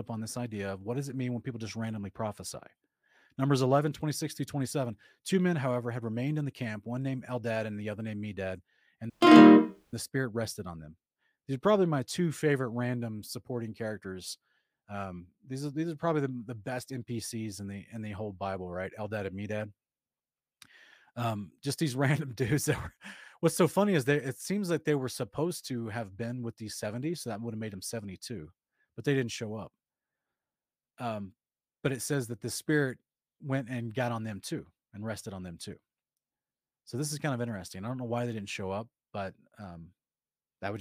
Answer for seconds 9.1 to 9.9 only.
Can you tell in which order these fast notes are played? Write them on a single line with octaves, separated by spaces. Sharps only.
F4 D#4 A#3 G3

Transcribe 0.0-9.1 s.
upon this idea of what does it mean when people just randomly prophesy. Numbers 11, 26 through 27. Two men, however, had remained in the camp, one named Eldad and the other named Medad, and